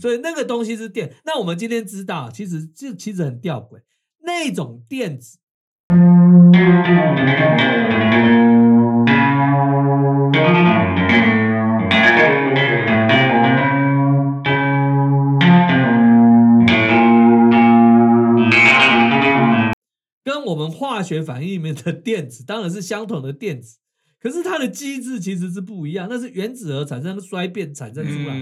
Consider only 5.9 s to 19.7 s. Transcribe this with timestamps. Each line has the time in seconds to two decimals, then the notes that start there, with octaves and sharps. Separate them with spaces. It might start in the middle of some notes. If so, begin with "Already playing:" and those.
Already playing: F3
6.53 F#3
6.63 F3
6.85 F3
6.96 D#3
7.06 C#3
7.17 C3
7.27 C#3
7.38 D#3
7.48 A#2
7.58 C3
7.69 A#2
7.80 A2
7.91 A2
8.01 A2
8.11 A#2
8.23 A#2
9.07 C#3
10.33 D#3
10.44 F3
10.55 F3
10.66 A2
10.77 F#2
10.97 F#2
11.09 A#2
11.18 A2
11.79 F#2
11.91 A2
12.03 A#2
12.16 D#3
12.25 C#3
12.45 C3
12.56 C#3
12.66 A#2
12.77 A2
12.88 A2
13.09 C3
13.29 A#2
13.44 C3
13.57 C#3
14.46 C#3
15.41 F3
15.69 C3
15.84 A#2
16.60 F#2
16.68 A2
16.89 A#2
17.52 A#2
18.37 A2
18.51 A#2
18.65 C3
18.75 A#2
18.79 C3
18.90 A#2
19.11 C#3
19.22 C#3
19.35 A#2
19.50 A2